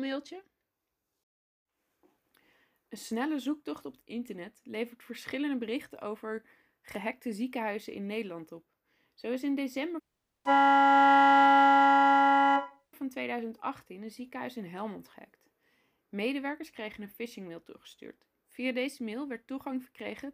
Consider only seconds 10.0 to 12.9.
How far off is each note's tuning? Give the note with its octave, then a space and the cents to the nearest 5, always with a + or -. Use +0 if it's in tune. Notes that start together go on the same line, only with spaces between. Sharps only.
C#4 +0 B5 +0